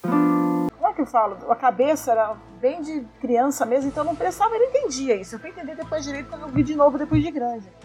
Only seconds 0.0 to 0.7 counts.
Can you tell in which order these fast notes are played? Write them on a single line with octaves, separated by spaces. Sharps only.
F3 B3 D4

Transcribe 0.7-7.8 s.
como é que eu falo? A cabeça era bem de criança mesmo, então eu não pensava, eu não entendia isso. Eu fui entender depois direito quando eu vi de novo depois de grande.